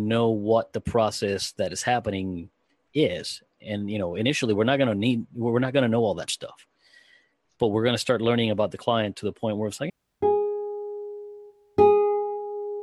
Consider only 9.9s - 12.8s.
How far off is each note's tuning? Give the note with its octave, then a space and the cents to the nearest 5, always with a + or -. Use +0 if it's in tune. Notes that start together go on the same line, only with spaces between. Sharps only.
G#4 -10
G#4 -10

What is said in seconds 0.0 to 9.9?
know what the process that is happening is and you know initially we're not going to need we're not going to know all that stuff. But we're going to start learning about the client to the point where it's like